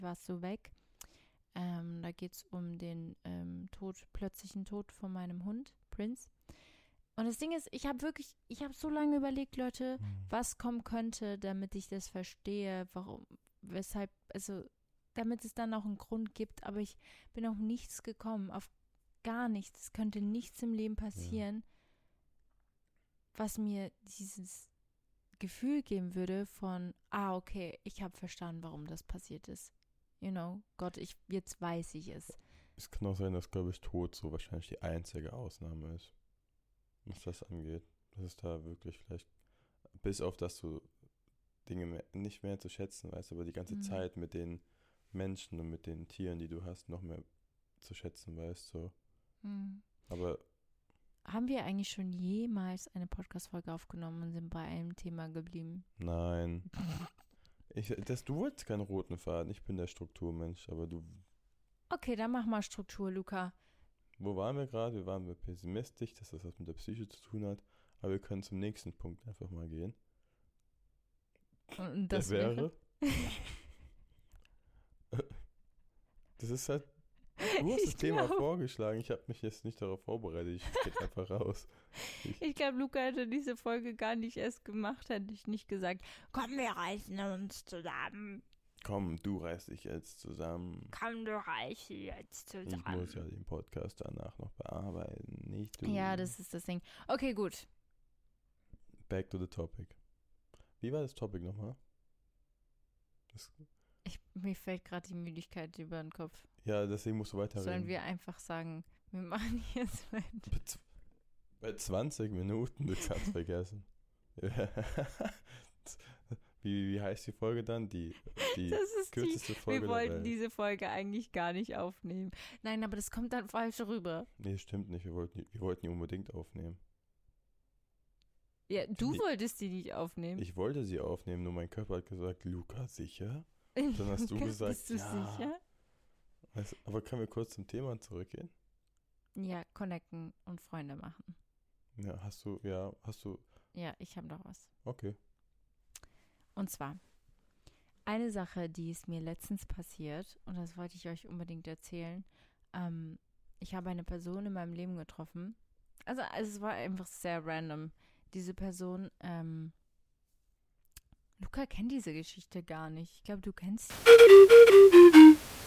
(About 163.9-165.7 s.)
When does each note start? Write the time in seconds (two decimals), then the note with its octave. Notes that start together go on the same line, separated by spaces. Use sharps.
164.07 A#4
164.19 A#4
164.28 G4
164.50 A#4
164.67 A#4
164.71 G4
164.92 F4
165.13 D#4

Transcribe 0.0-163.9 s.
warst du weg. Ähm, da geht es um den ähm, Tod, plötzlichen Tod von meinem Hund, Prince. Und das Ding ist, ich habe wirklich, ich habe so lange überlegt, Leute, Hm. was kommen könnte, damit ich das verstehe, warum, weshalb, also damit es dann auch einen Grund gibt, aber ich bin auf nichts gekommen, auf gar nichts. Es könnte nichts im Leben passieren, was mir dieses Gefühl geben würde von, ah, okay, ich habe verstanden, warum das passiert ist. You know, Gott, ich, jetzt weiß ich es. Es kann auch sein, dass, glaube ich, Tod so wahrscheinlich die einzige Ausnahme ist, was das angeht. Das ist da wirklich vielleicht, bis auf dass du Dinge mehr, nicht mehr zu schätzen weißt, aber die ganze Mhm. Zeit mit den Menschen und mit den Tieren, die du hast, noch mehr zu schätzen weißt. So. Hm. Aber Haben wir eigentlich schon jemals eine Podcast-Folge aufgenommen und sind bei einem Thema geblieben? nein. Ich, das, du wolltest keinen roten Faden, ich bin der Strukturmensch, aber du, Okay, dann mach mal Struktur, Luca. wo waren wir gerade? Wir waren pessimistisch, dass das was mit der Psyche zu tun hat, aber wir können zum nächsten Punkt einfach mal gehen. Und das Der wäre? wäre. das ist halt. Du hast Ich das Thema glaub- vorgeschlagen. Ich habe mich jetzt nicht darauf vorbereitet. Ich gehe einfach raus. Ich glaube, Luca hätte diese Folge gar nicht erst gemacht, hätte ich nicht gesagt, komm, wir reißen uns zusammen. Komm, du reißt dich jetzt zusammen. Komm, du reißen jetzt Ich zusammen. muss ja den Podcast danach noch bearbeiten. Nicht du. Ja, das ist das Ding. Okay, gut. back to the topic. Wie war das Topic nochmal? Das, Ich, mir fällt gerade die Müdigkeit über den Kopf. ja, deswegen musst du weiterreden. Sollen wir einfach sagen, wir machen jetzt weiter. Bei z- Bei 20 Minuten, du kannst vergessen. Wie, wie heißt die Folge dann? Die, die Das ist die. kürzeste Folge Wir wollten diese Folge eigentlich gar nicht aufnehmen. Nein, aber das kommt dann falsch rüber. Nee, stimmt nicht. Wir wollten, die- wir wollten die unbedingt aufnehmen. Ja, du Die- wolltest die nicht aufnehmen. Ich wollte sie aufnehmen, nur mein Körper hat gesagt, Luca, sicher? Dann hast du gesagt, Bist du ja. sicher? Weißt, aber können wir kurz zum Thema zurückgehen? Ja, connecten und Freunde machen. Ja, hast du, ja, hast du, Ja, ich habe noch was. okay. Und zwar eine Sache, die ist mir letztens passiert und das wollte ich euch unbedingt erzählen. Ähm, ich habe eine Person in meinem Leben getroffen. Also, also es war einfach sehr random. Diese Person, ähm, Luca kennt diese Geschichte gar nicht. Ich glaube, du kennst